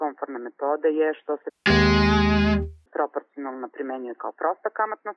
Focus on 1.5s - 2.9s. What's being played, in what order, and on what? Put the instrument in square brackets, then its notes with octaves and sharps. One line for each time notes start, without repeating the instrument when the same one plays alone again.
[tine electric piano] D#2 G4 [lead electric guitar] G#3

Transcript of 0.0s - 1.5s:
konforne metode je što se